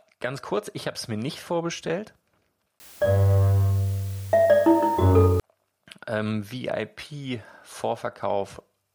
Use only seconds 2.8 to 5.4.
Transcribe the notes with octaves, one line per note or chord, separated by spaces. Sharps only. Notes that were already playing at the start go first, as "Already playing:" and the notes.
G2 D5
E5
D5
E4
E4
F#2 F#4
A4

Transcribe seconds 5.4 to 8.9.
Ähm, VIP-Vorverkauf